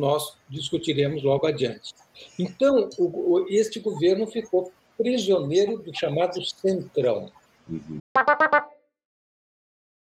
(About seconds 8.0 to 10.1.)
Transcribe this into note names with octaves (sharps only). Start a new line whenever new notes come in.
C4
D4
D#4
D4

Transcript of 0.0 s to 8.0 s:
nós discutiremos logo adiante. Então, o, este governo ficou prisioneiro do chamado Centrão. Uhum.